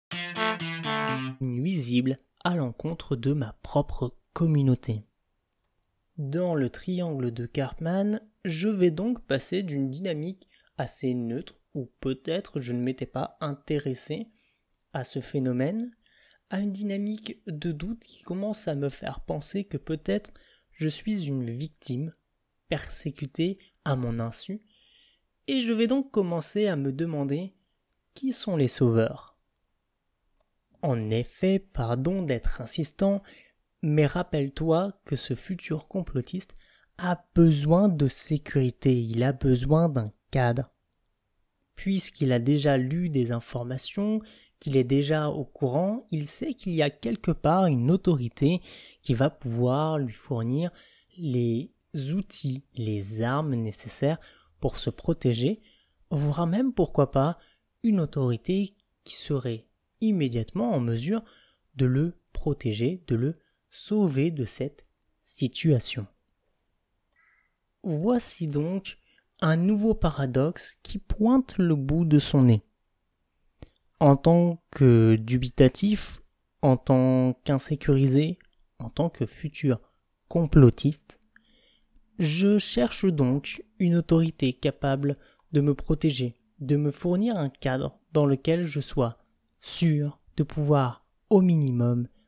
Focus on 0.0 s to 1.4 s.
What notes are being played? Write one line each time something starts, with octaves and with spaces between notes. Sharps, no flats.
F3
F3 A3
E3
D3 A3
C3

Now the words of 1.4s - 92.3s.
nuisibles à l'encontre de ma propre communauté. Dans le triangle de Cartman, je vais donc passer d'une dynamique assez neutre, ou peut-être je ne m'étais pas intéressé à ce phénomène, à une dynamique de doute qui commence à me faire penser que peut-être je suis une victime, persécutée à mon insu, et je vais donc commencer à me demander qui sont les sauveurs. En effet, pardon d'être insistant, mais rappelle-toi que ce futur complotiste a besoin de sécurité, il a besoin d'un cadre. Puisqu'il a déjà lu des informations, qu'il est déjà au courant, il sait qu'il y a quelque part une autorité qui va pouvoir lui fournir les outils, les armes nécessaires pour se protéger, voire même pourquoi pas une autorité qui serait immédiatement en mesure de le protéger, de le sauver de cette situation. Voici donc un nouveau paradoxe qui pointe le bout de son nez en tant que dubitatif, en tant qu'insécurisé, en tant que futur complotiste, je cherche donc une autorité capable de me protéger, de me fournir un cadre dans lequel je sois sûr de pouvoir au minimum